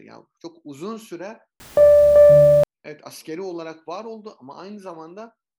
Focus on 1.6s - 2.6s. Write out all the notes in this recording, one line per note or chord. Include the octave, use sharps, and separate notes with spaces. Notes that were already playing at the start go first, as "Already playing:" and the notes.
D2 D5
D2
D5
D3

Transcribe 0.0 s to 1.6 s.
Yani çok uzun süre